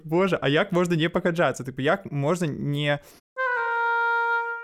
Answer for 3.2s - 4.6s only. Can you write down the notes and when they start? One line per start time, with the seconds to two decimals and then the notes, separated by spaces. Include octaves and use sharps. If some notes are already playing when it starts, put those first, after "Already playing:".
3.38 C5
3.47 B4
3.57 A#4